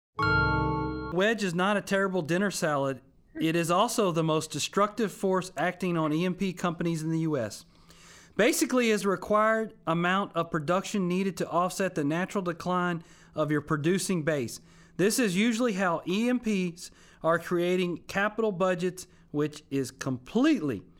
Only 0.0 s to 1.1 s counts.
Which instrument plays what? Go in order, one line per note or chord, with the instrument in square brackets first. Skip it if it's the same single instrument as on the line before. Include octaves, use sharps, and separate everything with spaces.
[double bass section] C2 G#2 [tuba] D#3 [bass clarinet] A4 [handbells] C#6 F6